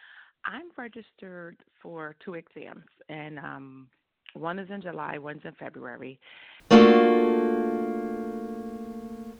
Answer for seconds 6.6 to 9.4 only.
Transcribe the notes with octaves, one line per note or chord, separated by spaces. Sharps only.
A3 A#3 D4 F4 F#4 A4